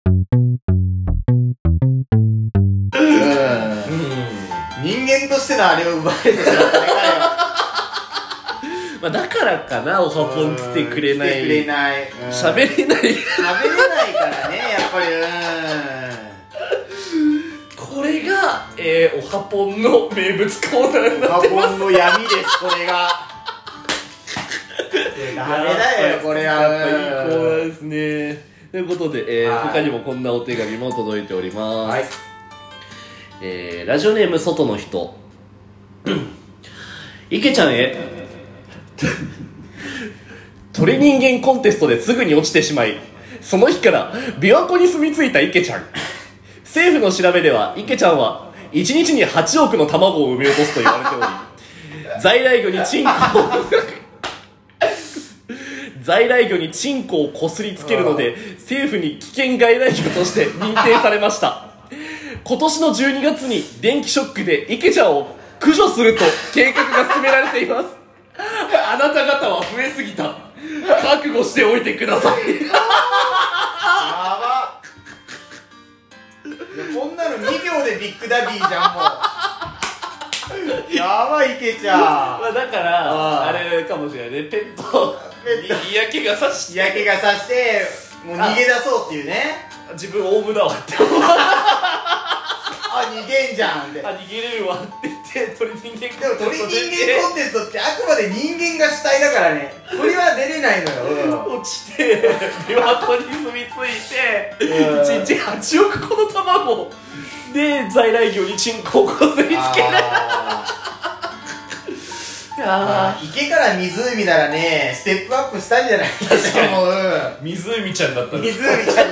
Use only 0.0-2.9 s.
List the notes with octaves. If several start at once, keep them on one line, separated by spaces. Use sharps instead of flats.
F#2
B2
F#2
E1
B2
E2
C3
A2
G2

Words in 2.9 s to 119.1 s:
うん。うん人間としてのあれを奪われてしまったねまあ、だからかなおはぽん来てくれな来てくれい。な い喋れない。喋れないからねやっぱり。これが、えー、おはぽんの名物コーナーにうんなってます。カポンの闇ですこれが。ダメだよこれはやっぱいいコーナーですね。ということで、えーはい。他にもこんなお手紙も届いております、はいえーラジオネーム外の人。池ちゃんへ。鳥人間コンテストですぐに落ちてしまいその日から琵琶湖に住み着いた池ちゃん。政府の調べでは池ちゃんは1日に8億の卵を産み落とすと言われており在来魚にチンコを 在来魚にチンコをこすりつけるので政府に危険外来魚として認定されました 今年の12月に電気ショックで池ちゃんを駆除すると 計画が進められています。あなた方は増えすぎた。覚悟しておいてください。やば。いやこんなの2秒でビッグダディじゃんもう。やばい池ちゃん。まあだからあーあれかもしれないね。ペットペットに嫌気がさして日焼けがさしてもう逃げ出そうっていうね。自分オウムだわって。あ逃げんじゃんって。あ逃げれるわって言ってて鳥人間でも鳥人間コンテストってあくまで人間が主体だからね。鳥は出れないのよ、落ちて 琵琶湖に住み着いてうん1日8億個の卵 で在来魚にチンコをこすりつけるあいー。や池から湖ならねステップアップしたんじゃない？かと思うー湖ちゃんだったんです湖ちゃん。